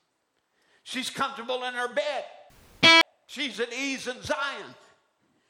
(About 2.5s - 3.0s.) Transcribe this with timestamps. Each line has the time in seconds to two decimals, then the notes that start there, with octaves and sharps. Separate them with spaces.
2.84 E4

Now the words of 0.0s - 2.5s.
She's comfortable in her bed.